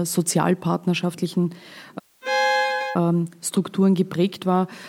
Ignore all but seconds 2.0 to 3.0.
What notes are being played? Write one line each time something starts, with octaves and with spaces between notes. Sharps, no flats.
C5 G#5